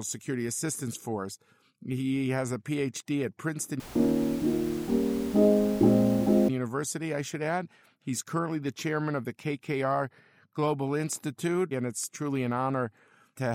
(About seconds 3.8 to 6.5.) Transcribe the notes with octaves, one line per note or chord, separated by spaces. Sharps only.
D#3 A#3 C#4 F4
D#3 A#3 F4
G3 A#3 C#4
G#3 C4 D#4 G#4
A#2 G#3 C4
G#3 C4 F4